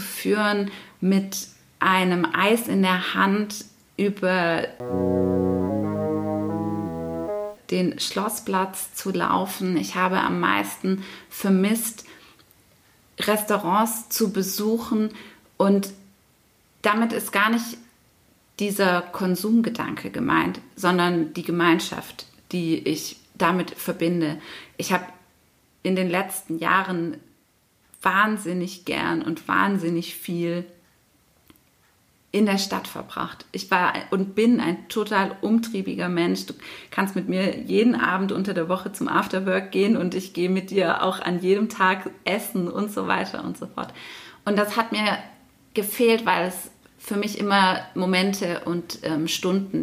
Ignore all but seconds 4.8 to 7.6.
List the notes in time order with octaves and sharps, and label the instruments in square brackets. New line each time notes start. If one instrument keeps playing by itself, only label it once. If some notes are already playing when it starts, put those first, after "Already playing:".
Already playing: [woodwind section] B2
[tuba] F#2
[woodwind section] B2
[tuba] G#2 [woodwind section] C#3
[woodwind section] D#3
D#3
[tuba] G#2
[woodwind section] E3
[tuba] E2
[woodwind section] G#3